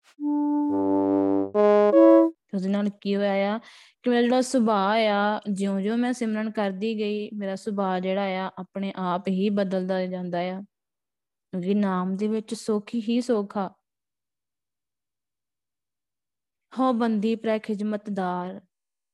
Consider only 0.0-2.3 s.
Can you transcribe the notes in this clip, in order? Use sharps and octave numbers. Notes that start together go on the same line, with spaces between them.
D4
G2
G#3
E4 C#5